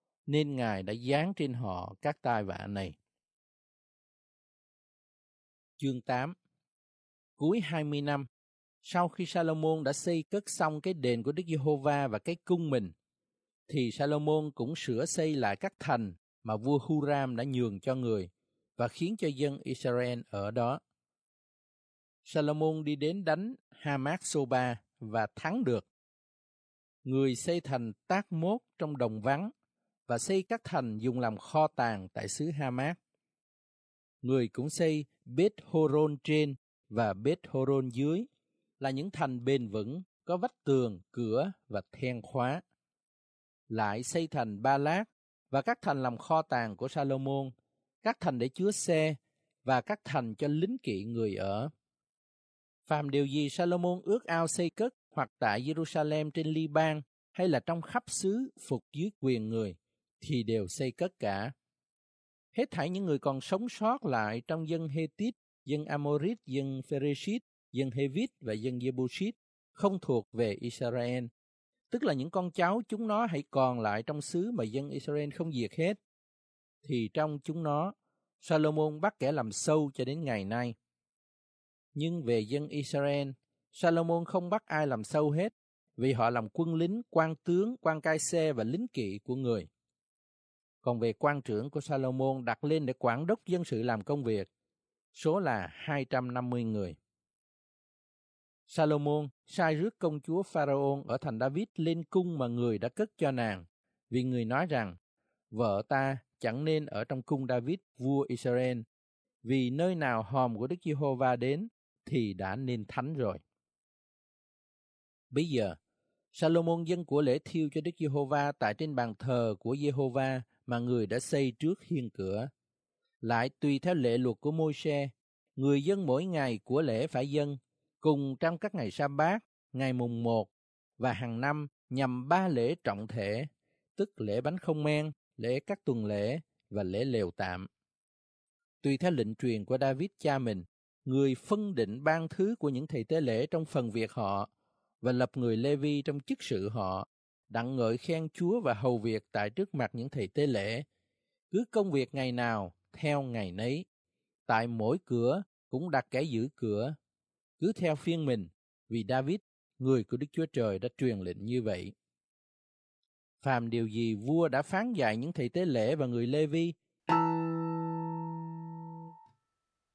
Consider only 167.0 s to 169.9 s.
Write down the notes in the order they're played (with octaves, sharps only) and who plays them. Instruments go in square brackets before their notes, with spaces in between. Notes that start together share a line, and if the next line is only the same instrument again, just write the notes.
[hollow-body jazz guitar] E3 [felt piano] A5 A#5 E6